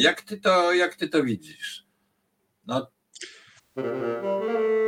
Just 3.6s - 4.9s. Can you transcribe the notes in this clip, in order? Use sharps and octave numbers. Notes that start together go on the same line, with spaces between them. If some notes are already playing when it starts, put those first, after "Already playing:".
C3
A#2
C3
A#2
G3
A3
A#3
A3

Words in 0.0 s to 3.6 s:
Jak ty to, jak ty to widzisz? No.